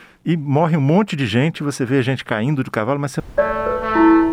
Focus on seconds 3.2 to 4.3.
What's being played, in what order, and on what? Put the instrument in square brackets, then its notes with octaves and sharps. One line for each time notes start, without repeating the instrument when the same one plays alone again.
[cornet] A3 [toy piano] D5
[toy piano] B4
[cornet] A3
[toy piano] E4